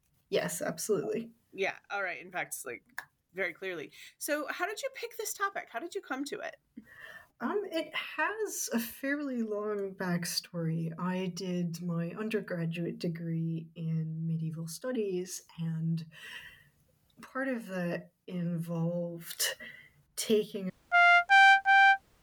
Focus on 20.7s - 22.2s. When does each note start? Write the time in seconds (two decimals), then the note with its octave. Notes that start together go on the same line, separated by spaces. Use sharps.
20.93 F5
21.31 G5
21.67 G5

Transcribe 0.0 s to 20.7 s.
Yes, absolutely. Yeah. All right. In fact, it's like very clearly. So, how did you pick this topic? How did you come to it? Um, it has a fairly long backstory. I did my undergraduate degree in medieval studies, and part of that involved taking